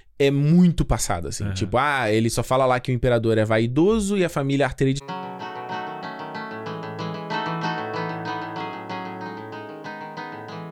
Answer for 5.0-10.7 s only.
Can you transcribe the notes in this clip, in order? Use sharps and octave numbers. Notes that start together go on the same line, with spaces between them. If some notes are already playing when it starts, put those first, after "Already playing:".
Already playing: C#3
F#3 C#4
B2
F#3 A3 D#4 F#4
B2
F#3 A3 D#4 F#4
D#3
A3 C#4
D#3
A3 C#4
A2
E3 G#3
A2
E3 G#3
E3
A3 D#4 F#4 A4
E3
A3 D#4 F#4 A4
A2
E3 B3 D#4
A2
E3 B3 D#4
A2
F#3 C#4 G#4
A2
F#3 C#4 G#4
A2
G#3 D#4
A2
G#3 D#4
D#3
G#3 B3 D#4
D#3
G#3 B3 D#4
A2
E3 G#3